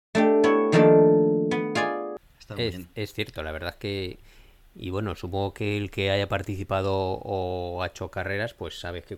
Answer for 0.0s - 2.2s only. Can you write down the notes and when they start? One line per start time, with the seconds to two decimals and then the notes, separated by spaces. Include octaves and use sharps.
0.15 A3 D4 G4
0.44 B3 E4 C#5
0.72 D#3 F3 A3 A#3 D4 A4
1.51 B3
1.75 F4 G#4 D5 G#5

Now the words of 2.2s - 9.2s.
es, bien. Es cierto, la verdad es que. Y bueno, supongo que el que haya participado o ha hecho carreras, pues sabes que